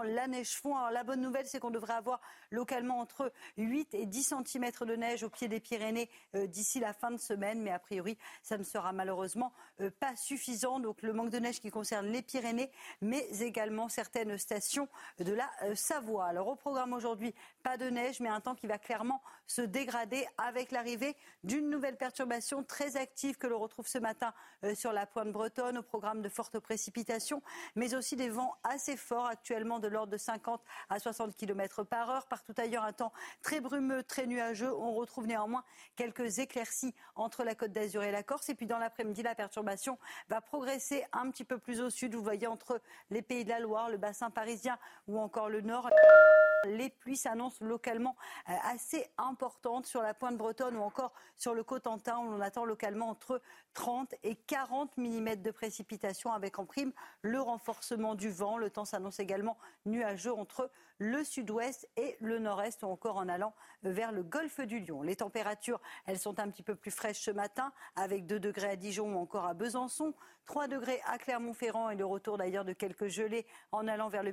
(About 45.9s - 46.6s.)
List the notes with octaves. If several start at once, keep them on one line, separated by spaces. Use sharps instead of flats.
D#5
A6
D#5
F6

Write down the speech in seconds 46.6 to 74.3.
les pluies s'annoncent localement euh, assez importantes sur la pointe bretonne ou encore sur le Cotentin. où On attend localement entre 30 et 40 mm de précipitations avec en prime le renforcement du vent. Le temps s'annonce également nuageux entre le sud-ouest et le nord-est ou encore en allant vers le golfe du Lion. Les températures, elles sont un petit peu plus fraîches matin avec 2 degrés à Dijon ou encore à Besançon, 3 degrés à Clermont-Ferrand et le retour d'ailleurs de quelques gelées en allant vers le